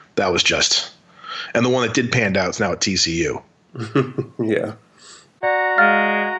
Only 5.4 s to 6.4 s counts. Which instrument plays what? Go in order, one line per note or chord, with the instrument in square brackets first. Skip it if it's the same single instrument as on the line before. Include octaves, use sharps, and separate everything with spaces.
[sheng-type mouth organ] F#4 A#5 [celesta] D5 [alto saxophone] F#5
[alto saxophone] G#3 [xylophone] F5 F6 A6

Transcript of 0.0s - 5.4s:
That was just, and the one that did pan out is now at TCU. Yeah.